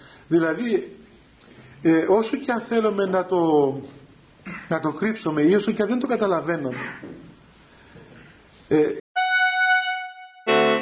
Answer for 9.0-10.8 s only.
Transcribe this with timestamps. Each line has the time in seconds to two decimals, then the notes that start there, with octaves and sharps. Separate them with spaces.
9.17 F#5
10.48 D3 A3 C4 F#4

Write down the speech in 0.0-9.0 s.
Δηλαδή ε, όσο και αν θέλουμε να το να το κρύψουμε ή όσο και αν δεν το καταλαβαίνουμε ε,